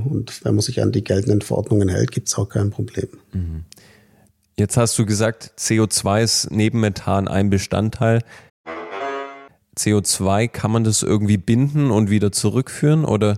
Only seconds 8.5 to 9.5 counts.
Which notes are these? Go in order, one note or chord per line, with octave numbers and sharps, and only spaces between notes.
E2
F2
G2
C#3